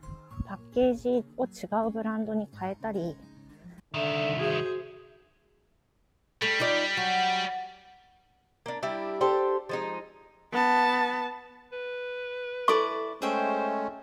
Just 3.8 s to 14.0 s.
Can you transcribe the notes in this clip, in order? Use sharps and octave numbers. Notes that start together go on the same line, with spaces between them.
C2 D3 D#3 E5
F#4 G#4 C5
G3 A3
D#4 F4 D5
F#3 F#5
A#3 D4
G3 D4 E4 G4
D4 G4 A4 C5
F3 G#3 D#4
B3 A5
B4
E4 A4 D5 A5 C#6
G#3 A3 C#4 G#4 C5 E5 G5